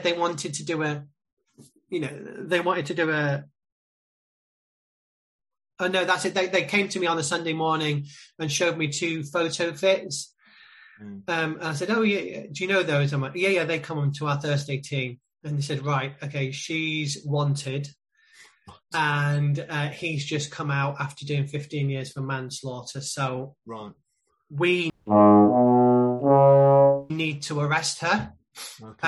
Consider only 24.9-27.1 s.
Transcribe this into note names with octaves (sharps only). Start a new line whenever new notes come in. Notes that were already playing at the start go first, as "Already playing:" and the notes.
G#2
B2
C#3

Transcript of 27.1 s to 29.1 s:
need to arrest her. Okay.